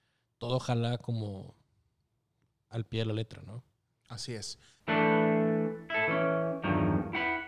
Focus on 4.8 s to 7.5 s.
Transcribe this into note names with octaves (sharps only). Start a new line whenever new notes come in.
E3 A3 D4 A4 B4
E4 A4
E3 C#4
E2 G2 D#3 F3 F#3
E4 F#5 B5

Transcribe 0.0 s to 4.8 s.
todo jala como al pie de la letra, ¿no? Así es.